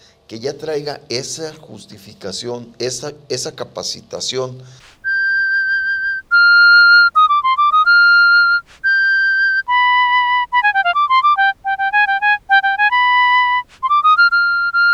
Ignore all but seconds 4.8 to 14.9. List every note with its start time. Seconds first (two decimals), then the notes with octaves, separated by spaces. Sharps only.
5.05 G6
6.32 F6
7.16 D#6
7.29 D6
7.43 C6
7.57 D6
7.72 D#6
7.86 F6
8.84 G6
9.68 B5
10.52 B5
10.63 G#5
10.74 G5
10.84 F5
10.95 D6
11.09 C6
11.23 D6
11.37 G5
11.65 G5
11.78 G5
11.92 G#5
12.07 G5
12.21 G#5
12.50 G5
12.63 G5
12.78 G#5
12.91 B5
13.83 C6
13.89 D6
14.03 D#6
14.17 F6
14.31 F6
14.73 F6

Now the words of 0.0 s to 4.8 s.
que ya traiga esa justificación, esa, esa capacitación